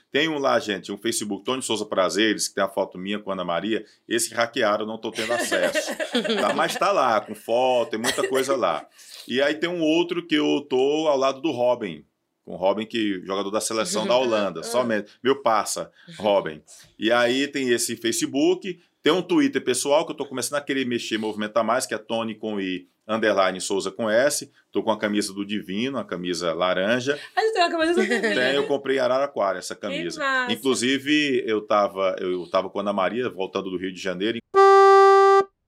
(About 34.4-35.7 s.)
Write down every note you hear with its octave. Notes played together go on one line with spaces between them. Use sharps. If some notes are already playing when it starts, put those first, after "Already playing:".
G4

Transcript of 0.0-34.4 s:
Tem um lá, gente, um Facebook, Tony Souza Prazeres, que tem a foto minha com a Ana Maria. Esse hackearam, eu não tô tendo acesso. Tá? Mas tá lá, com foto, tem muita coisa lá. E aí tem um outro que eu tô ao lado do Robin. Com o Robin, que jogador da seleção da Holanda, somente. Meu parça, Robin. E aí tem esse Facebook, tem um Twitter pessoal que eu tô começando a querer mexer, movimentar mais, que é Tony com I, underline Souza com S. Tô com a camisa do Divino, a camisa laranja. a gente tem uma camisa do Divino. Tem, eu comprei em Araraquara essa camisa. Inclusive, eu tava, eu tava com a Ana Maria, voltando do Rio de Janeiro, e